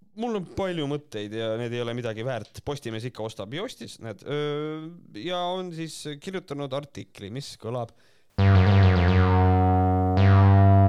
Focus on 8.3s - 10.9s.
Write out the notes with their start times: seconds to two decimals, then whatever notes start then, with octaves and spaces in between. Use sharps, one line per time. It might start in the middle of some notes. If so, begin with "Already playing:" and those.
8.38 G2
8.55 F#2
8.66 G#2
8.71 G2
8.83 F#2
8.96 F2
9.08 F#2
10.17 G2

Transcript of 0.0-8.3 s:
mul on palju mõtteid ja need ei ole midagi väärt, Postimees ikka ostab ja ostis need. Äh, ja on siis kirjutanud artikli, mis kõlab